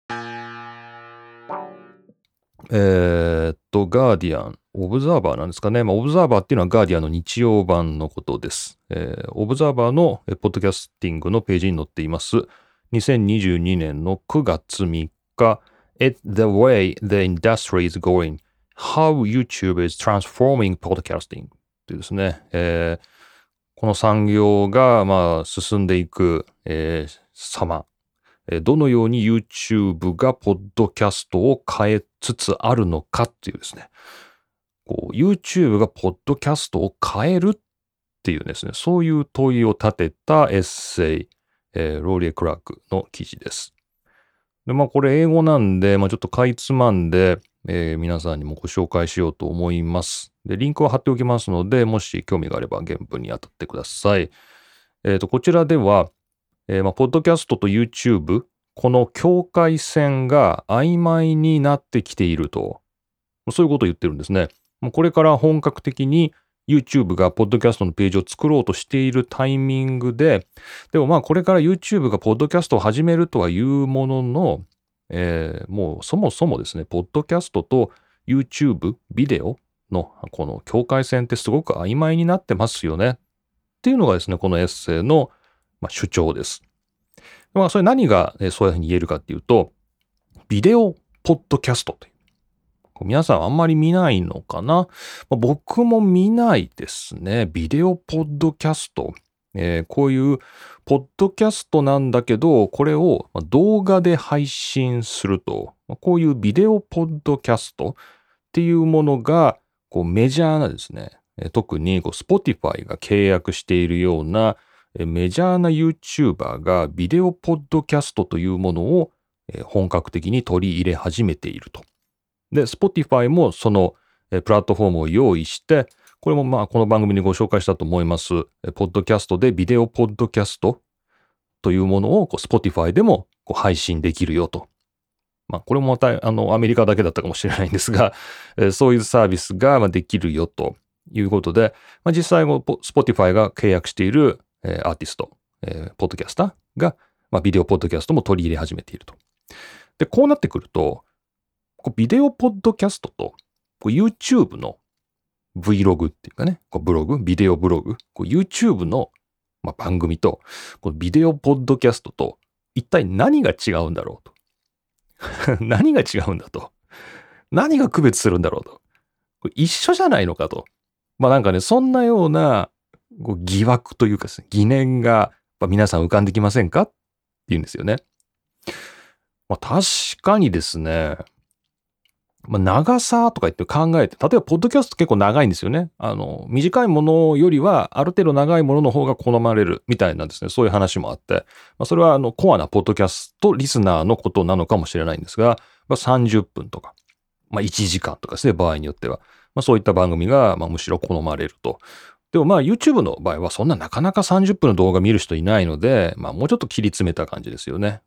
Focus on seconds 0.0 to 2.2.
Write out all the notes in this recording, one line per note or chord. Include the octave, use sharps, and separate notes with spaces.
A#2 G#5 G6
D3 F#3 G3